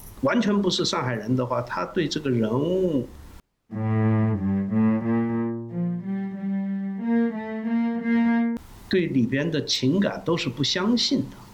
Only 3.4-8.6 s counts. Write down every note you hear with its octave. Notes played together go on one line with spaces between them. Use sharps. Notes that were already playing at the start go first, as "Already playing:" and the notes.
A2
G2
A2
A#2
F3
G3
G3
A#3
A3
A#3
A#3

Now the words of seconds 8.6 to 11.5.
对里边的情感都是不相信的，